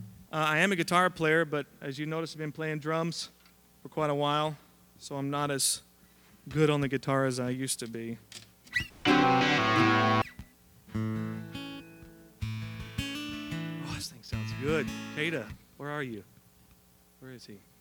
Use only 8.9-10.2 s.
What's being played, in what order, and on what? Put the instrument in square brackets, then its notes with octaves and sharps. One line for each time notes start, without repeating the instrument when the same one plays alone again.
[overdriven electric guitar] D3 [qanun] F#3 C4 G4 B4
[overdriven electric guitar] C3
D3
A2
[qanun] G3 B3 E4